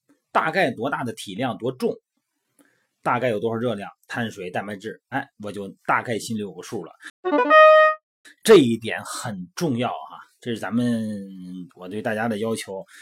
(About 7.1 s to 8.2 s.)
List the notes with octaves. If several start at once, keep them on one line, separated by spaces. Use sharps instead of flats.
F#4
D4
B4
D4
D#5